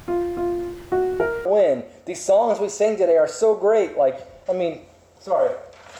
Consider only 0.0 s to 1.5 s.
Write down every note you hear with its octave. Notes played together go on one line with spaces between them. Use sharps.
F4
F4
F#4
A#4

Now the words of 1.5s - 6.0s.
win. These songs we sing today are so great. Like, I mean, sorry,